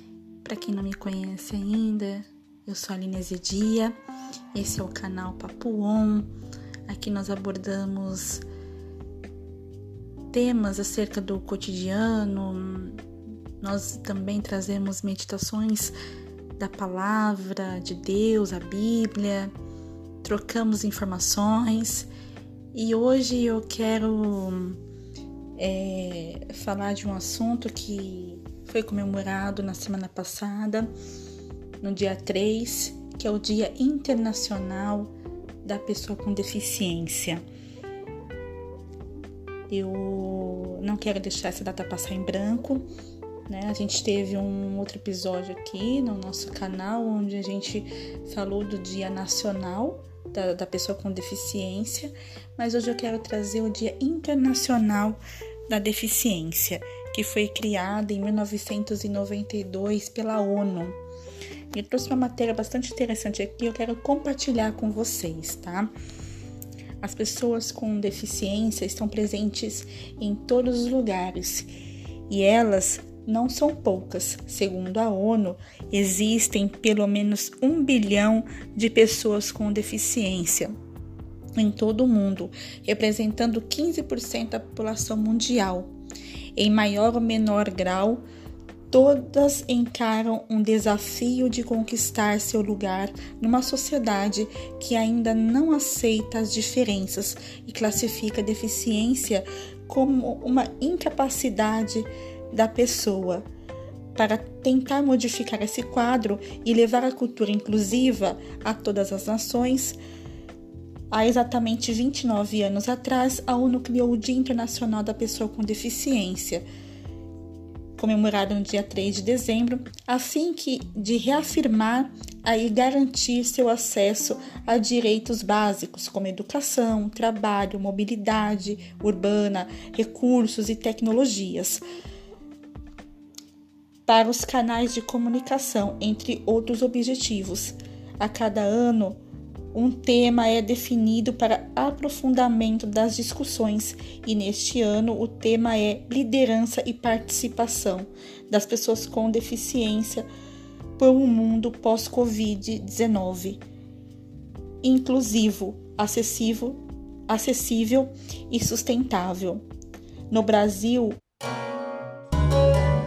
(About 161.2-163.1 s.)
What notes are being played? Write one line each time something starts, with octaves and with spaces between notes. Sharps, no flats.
B2 A#3 C#4
D2 G#3 B4
C#4 G#4 C#5
G3 B3